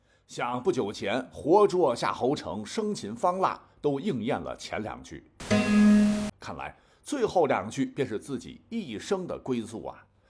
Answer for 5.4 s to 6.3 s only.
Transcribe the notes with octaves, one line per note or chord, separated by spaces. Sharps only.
G#3 B3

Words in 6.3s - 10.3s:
看来最后两句便是自己一生的归宿啊！